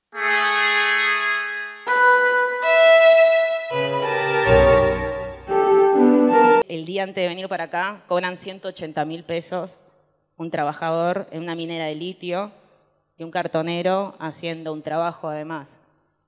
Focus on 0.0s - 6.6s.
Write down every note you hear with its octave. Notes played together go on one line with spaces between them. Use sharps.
A3 G#4
B4
E5
C#3 B4
G4 A#4 A5
B1 F#2 C#5
G4 A4
B3 D4
A#4 A5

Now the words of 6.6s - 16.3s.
el, día antes de venir para acá, cobran 180 mil pesos. Un trabajador en una minera de litio y un cartonero haciendo un trabajo además